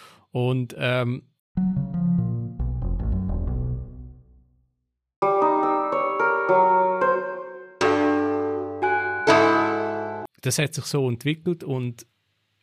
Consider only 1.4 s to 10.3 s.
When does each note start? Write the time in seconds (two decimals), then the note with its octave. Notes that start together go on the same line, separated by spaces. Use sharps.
1.57 F#3
1.76 C#3
1.94 F3
2.18 A#2
2.59 B1
2.82 F1
2.99 A1
3.12 F#2
3.29 D#1
3.47 B1
5.22 G3
5.42 D#4
5.63 E6
5.92 C#5
6.19 A#4
6.49 F#3
7.01 C5
7.81 G2 F#4 A4 F5
8.82 F#4 G#5 F#6
9.27 G#2 E4 A4